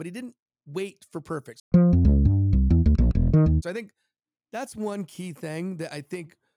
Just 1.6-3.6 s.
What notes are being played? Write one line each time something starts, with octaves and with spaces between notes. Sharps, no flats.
F3
F2
C#2
G2
C2
E2
D2
A#1
E1
D#3
D#2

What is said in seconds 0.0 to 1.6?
But he didn't wait for perfect.